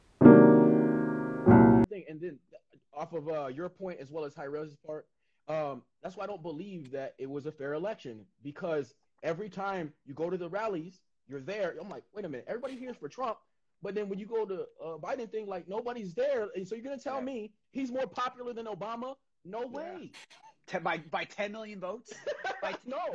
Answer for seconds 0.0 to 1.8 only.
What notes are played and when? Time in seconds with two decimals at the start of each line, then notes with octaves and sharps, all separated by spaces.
0.21 C3 D#3 F#3 A#3 D4
1.46 C2 A#2 F#3